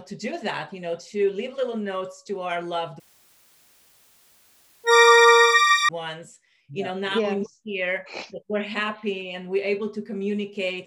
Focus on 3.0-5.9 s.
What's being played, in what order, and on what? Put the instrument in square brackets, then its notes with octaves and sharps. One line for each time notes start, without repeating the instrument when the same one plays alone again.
[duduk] A#4 [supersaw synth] D6 A#6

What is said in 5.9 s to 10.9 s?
ones you know now yes. we're here we're happy and we're able to communicate